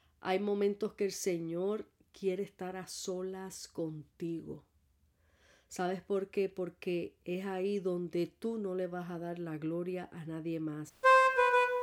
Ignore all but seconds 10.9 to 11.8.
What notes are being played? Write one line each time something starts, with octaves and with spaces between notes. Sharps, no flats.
C5
B4
B4